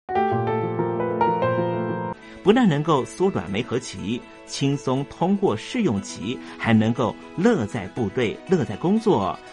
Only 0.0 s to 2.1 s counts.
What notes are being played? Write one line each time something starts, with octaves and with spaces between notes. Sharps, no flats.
F#4
A3 G4
A#2
A3 A4
F3
F3 A#4
A3
B4
A3
A#4
F3
A#2 C5
F3
A3
F3